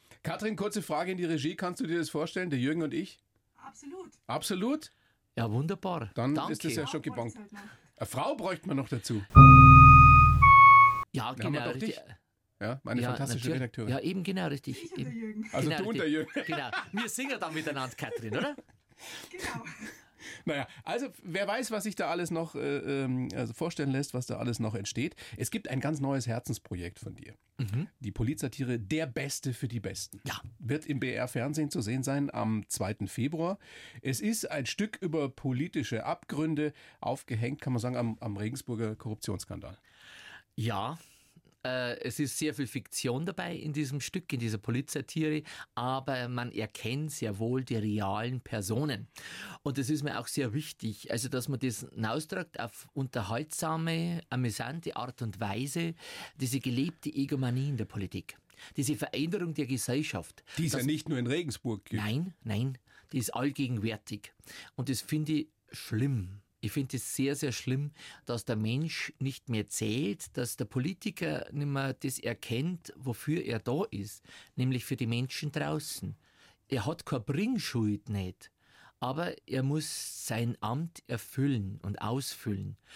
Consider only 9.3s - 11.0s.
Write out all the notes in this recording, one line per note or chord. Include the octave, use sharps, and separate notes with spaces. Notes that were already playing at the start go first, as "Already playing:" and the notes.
D#1 C#3 C4 D#6
C#6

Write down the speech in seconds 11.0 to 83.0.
Ja, Dann genau. Haben dich. Ja, meine ja, fantastische Redakteurin. Ja, eben genau, richtig. Ich und der Jürgen. Also genau, du und der Jürgen. Genau. Wir singen dann miteinander, Katrin, oder? Genau. Naja, also wer weiß, was sich da alles noch äh, ähm, also vorstellen lässt, was da alles noch entsteht. Es gibt ein ganz neues Herzensprojekt von dir. Mhm. Die Polizatire Der Beste für die Besten. Ja. Wird im BR-Fernsehen zu sehen sein am 2. Februar. Es ist ein Stück über politische Abgründe, aufgehängt, kann man sagen, am, am Regensburger Korruptionsskandal. Ja, es ist sehr viel Fiktion dabei in diesem Stück, in dieser Polizatire, aber man erkennt sehr wohl die realen Personen. Und das ist mir auch sehr wichtig, also dass man das ausdrückt auf unterhaltsame, amüsante Art und Weise, diese gelebte Egomanie in der Politik. Diese Veränderung der Gesellschaft. Die ist ja nicht nur in Regensburg gibt. Nein, nein, die ist allgegenwärtig. Und das finde ich schlimm. Ich finde es sehr, sehr schlimm, dass der Mensch nicht mehr zählt, dass der Politiker nicht mehr das erkennt, wofür er da ist, nämlich für die Menschen draußen. Er hat keine Bringschuld nicht, aber er muss sein Amt erfüllen und ausfüllen